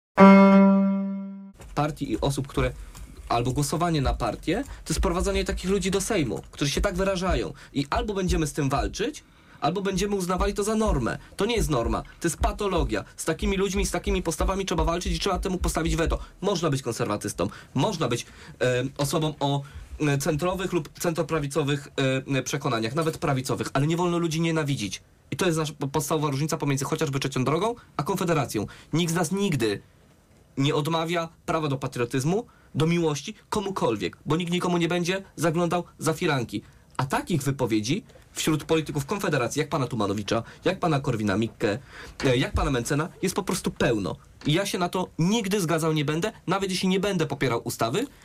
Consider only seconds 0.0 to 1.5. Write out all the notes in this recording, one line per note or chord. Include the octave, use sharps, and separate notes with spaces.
G3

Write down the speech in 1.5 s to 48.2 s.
partii i osób, które albo głosowanie na partię, to jest sprowadzanie takich ludzi do Sejmu, którzy się tak wyrażają. I albo będziemy z tym walczyć, albo będziemy uznawali to za normę. To nie jest norma, to jest patologia. Z takimi ludźmi, z takimi postawami trzeba walczyć i trzeba temu postawić weto. Można być konserwatystą, można być e, osobą o e, centrowych lub centroprawicowych e, przekonaniach, nawet prawicowych, ale nie wolno ludzi nienawidzić. I to jest nasza podstawowa różnica pomiędzy chociażby trzecią drogą, a konfederacją. Nikt z nas nigdy nie odmawia prawa do patriotyzmu, do miłości komukolwiek, bo nikt nikomu nie będzie zaglądał za firanki. A takich wypowiedzi wśród polityków Konfederacji, jak pana Tumanowicza, jak pana Korwina Mikke, e, jak pana Mencena, jest po prostu pełno. I ja się na to nigdy zgadzał nie będę, nawet jeśli nie będę popierał ustawy,